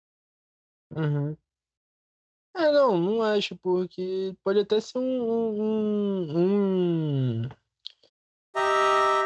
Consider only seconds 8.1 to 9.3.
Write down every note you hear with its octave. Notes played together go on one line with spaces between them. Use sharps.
G4 D#5 E5 A#5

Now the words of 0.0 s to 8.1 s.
Uhum. É, não, não acho, porque pode até ser um, um, um, um